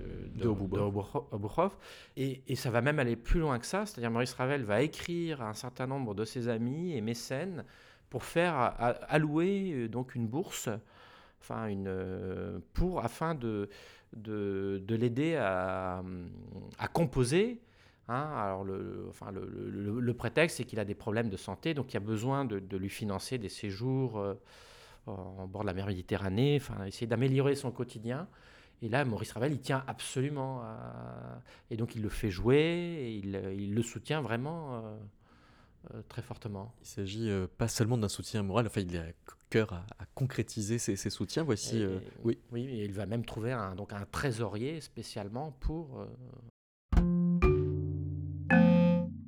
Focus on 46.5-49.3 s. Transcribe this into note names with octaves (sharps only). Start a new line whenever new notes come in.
F3 F#3
F#2 D3 F#4
F3 A3 B3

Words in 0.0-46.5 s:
de, Et, et, ça va même aller plus loin que ça, c'est-à-dire Maurice Ravel va écrire à un certain nombre de ses amis et mécènes pour faire allouer euh, donc une bourse enfin une, pour, afin de, de, de l'aider à, à, composer. Hein. alors le, enfin le, le, prétexte, c'est qu'il a des problèmes de santé, donc il y a besoin de, de lui financer des séjours en bord de la mer Méditerranée, enfin, essayer d'améliorer son quotidien. Et là, Maurice Ravel, il tient absolument à... Et donc, il le fait jouer, et il, il le soutient vraiment euh, euh, très fortement. Il s'agit euh, pas seulement d'un soutien moral, enfin, il a cœur à, concrétiser ses, soutiens. Voici, oui. Oui, et il va même trouver un, donc un trésorier spécialement pour